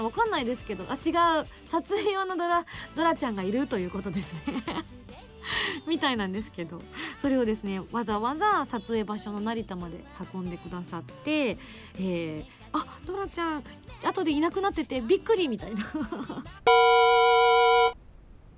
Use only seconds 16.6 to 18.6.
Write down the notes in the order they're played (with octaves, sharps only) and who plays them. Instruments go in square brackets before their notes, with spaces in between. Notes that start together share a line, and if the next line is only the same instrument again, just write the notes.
[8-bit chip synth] A#4 F#5 B5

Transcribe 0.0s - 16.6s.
わかんないですけど。あ違う。撮影用のドラドラちゃんがいるということですね。みたいなんですけど。それをですねわざわざ撮影場所の成田まで運んでくださってえー、あドラちゃん後でいなくなっててびっくりみたいな。